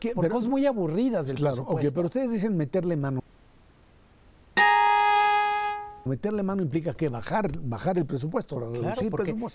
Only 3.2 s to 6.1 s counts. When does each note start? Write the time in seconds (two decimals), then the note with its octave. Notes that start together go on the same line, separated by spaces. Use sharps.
4.57 G#4 A#5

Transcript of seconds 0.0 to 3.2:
por cosas muy aburridas del claro, presupuesto. pero ustedes dicen meterle mano.